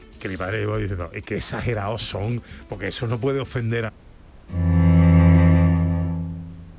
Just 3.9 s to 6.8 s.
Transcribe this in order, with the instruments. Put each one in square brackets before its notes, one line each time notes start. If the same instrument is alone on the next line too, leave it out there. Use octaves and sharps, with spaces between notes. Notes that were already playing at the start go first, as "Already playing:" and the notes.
[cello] F2 E3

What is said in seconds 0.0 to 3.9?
Que mi padre iba diciendo, es que exagerados son, porque eso no puede ofender a